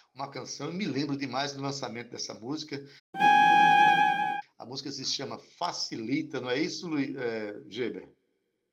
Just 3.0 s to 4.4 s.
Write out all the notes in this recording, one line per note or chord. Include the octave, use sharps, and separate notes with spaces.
G5 G#5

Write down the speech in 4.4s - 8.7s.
A música se chama Facilita, não é isso, Luiz, é, Geber?